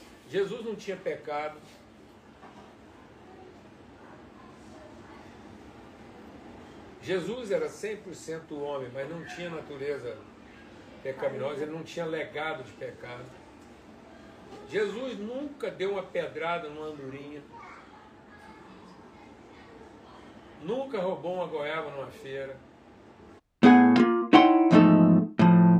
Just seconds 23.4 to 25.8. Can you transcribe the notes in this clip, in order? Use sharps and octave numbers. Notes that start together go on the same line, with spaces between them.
A2 B3 G#4 F#5 G#5
A#3 F4
D#4 E4 C#5 F#5 G5 C6
E2 G#2 F3 A3 D#4 A4
A2 F3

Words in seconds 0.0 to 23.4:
Jesus não tinha pecado. Jesus era 100% homem, mas não tinha natureza pecaminosa, ele não tinha legado de pecado. Jesus nunca deu uma pedrada numa andorinha. Nunca roubou uma goiaba numa feira.